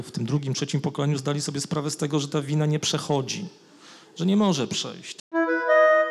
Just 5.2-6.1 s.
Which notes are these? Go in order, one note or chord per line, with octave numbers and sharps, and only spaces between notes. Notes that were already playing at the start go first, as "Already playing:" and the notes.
E4
B4
D#5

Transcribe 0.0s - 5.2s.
w tym drugim, trzecim pokoleniu, zdali sobie sprawę z tego, że ta wina nie przechodzi że nie może przejść.